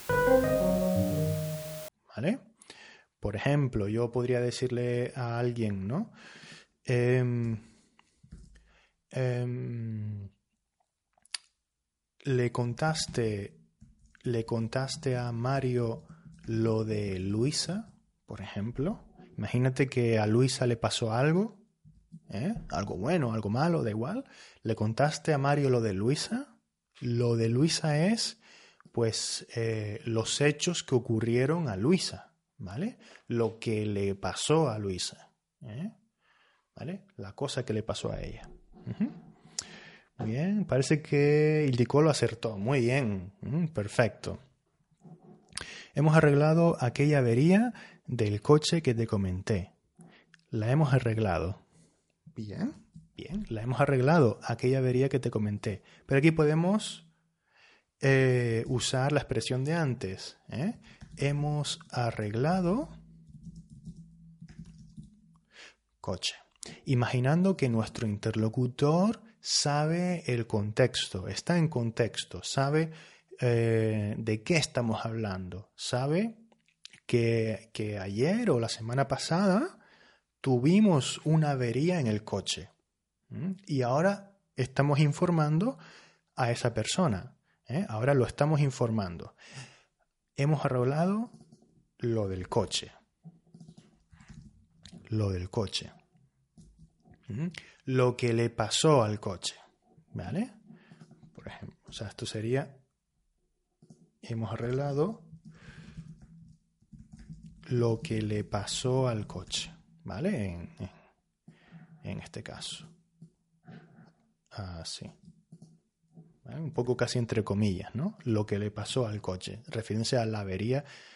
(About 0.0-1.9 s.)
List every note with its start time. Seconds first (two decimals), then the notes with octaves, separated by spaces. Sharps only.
0.09 G1 B4
0.27 C4 C5
0.44 G1 D#5
0.61 F#3
0.78 F#3
0.95 G2
1.12 D#3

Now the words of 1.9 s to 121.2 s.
¿Vale? Por ejemplo, yo podría decirle a alguien, ¿no? Em, em, le contaste, le contaste a Mario lo de Luisa, por ejemplo. Imagínate que a Luisa le pasó algo, ¿eh? algo bueno, algo malo, da igual. Le contaste a Mario lo de Luisa. Lo de Luisa es, pues, eh, los hechos que ocurrieron a Luisa. ¿vale? Lo que le pasó a Luisa, ¿eh? ¿vale? La cosa que le pasó a ella. Muy bien, parece que Ildiko lo acertó. Muy bien, perfecto. Hemos arreglado aquella avería del coche que te comenté. La hemos arreglado. Bien, bien, la hemos arreglado, aquella avería que te comenté. Pero aquí podemos eh, usar la expresión de antes. ¿eh? hemos arreglado coche. Imaginando que nuestro interlocutor sabe el contexto, está en contexto, sabe eh, de qué estamos hablando, sabe que, que ayer o la semana pasada tuvimos una avería en el coche y ahora estamos informando a esa persona, ¿eh? ahora lo estamos informando hemos arreglado lo del coche. Lo del coche. ¿Mm? Lo que le pasó al coche. ¿Vale? Por ejemplo, o sea, esto sería, hemos arreglado lo que le pasó al coche. ¿Vale? En, en este caso. Así. ¿Eh? un poco casi entre comillas, ¿no? Lo que le pasó al coche, refiriéndose a la avería,